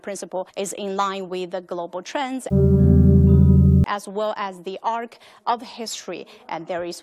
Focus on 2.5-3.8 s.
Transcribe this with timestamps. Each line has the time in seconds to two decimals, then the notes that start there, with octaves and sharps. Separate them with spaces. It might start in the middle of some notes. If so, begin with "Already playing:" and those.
Already playing: E2 C#3 F#3 G3
2.79 E2
3.27 C#3 F#3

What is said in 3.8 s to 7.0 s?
as well as the arc of history. And there is